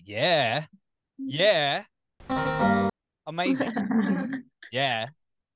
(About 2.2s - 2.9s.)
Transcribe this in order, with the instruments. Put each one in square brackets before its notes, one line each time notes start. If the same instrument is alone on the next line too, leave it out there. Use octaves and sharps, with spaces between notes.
[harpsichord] C4
D#3
C4
G2 A#3